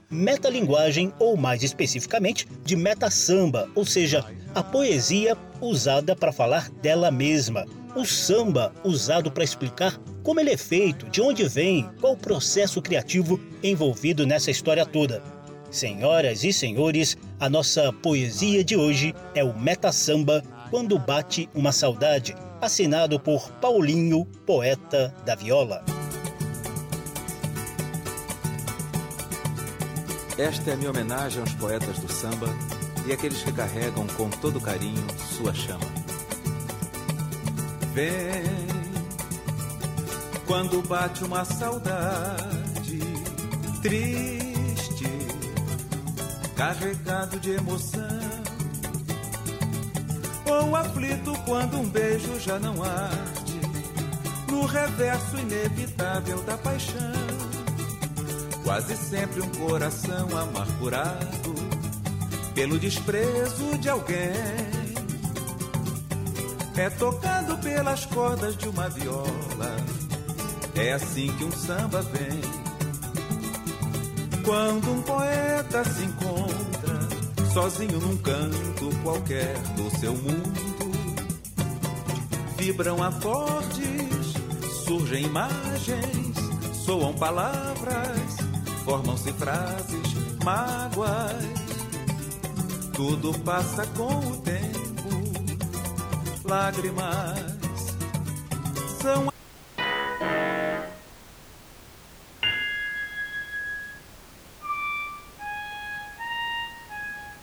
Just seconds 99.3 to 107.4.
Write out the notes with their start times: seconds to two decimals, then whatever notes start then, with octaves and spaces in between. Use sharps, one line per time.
99.78 C#2 B4 A#6
100.21 D#2 C#3 F#3 E4 D#5
102.43 F#6 G#6 C7 F7
104.64 D6
105.41 G#5
106.20 A#5
106.91 G#5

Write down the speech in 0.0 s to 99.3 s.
metalinguagem ou mais especificamente de meta-samba, ou seja, a poesia usada para falar dela mesma, o samba usado para explicar como ele é feito, de onde vem, qual o processo criativo envolvido nessa história toda. Senhoras e senhores, a nossa poesia de hoje é o Meta Samba Quando Bate uma Saudade, assinado por Paulinho, poeta da viola. Esta é minha homenagem aos poetas do samba e àqueles que carregam com todo carinho sua chama. Vem, Quando bate uma saudade triste, carregado de emoção, ou aflito quando um beijo já não arde, no reverso inevitável da paixão, quase sempre um coração amargurado pelo desprezo de alguém. É tocado pelas cordas de uma viola é assim que um samba vem. Quando um poeta se encontra sozinho num canto qualquer do seu mundo, vibram acordes, surgem imagens, soam palavras, formam-se frases, mágoas. Tudo passa com o tempo, lágrimas são